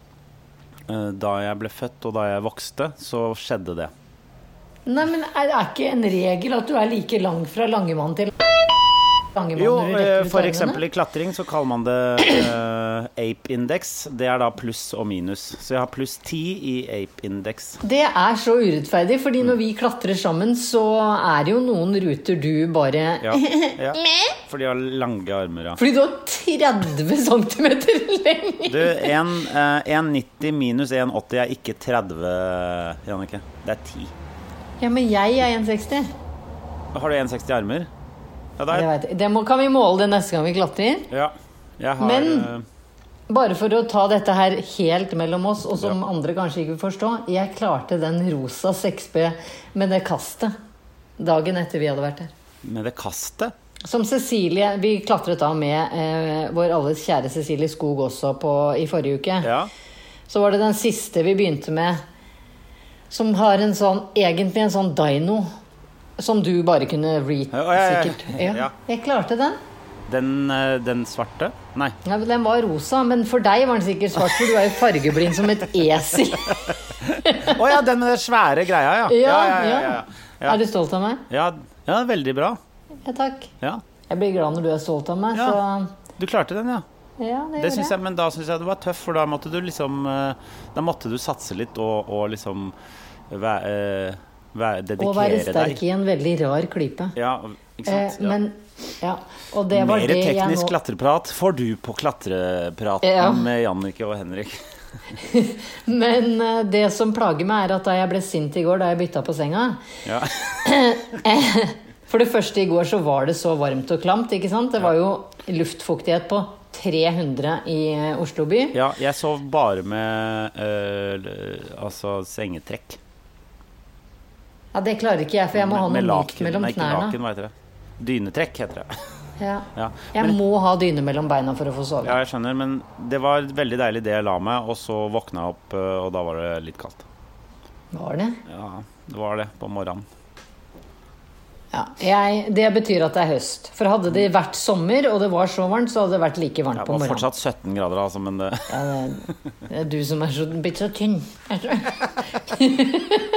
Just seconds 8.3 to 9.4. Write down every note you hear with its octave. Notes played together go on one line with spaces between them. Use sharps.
E5
B5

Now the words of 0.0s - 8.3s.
Da jeg ble født og da jeg vokste, så skjedde det. Nei, men Er det ikke en regel at du er like lang fra Langemann til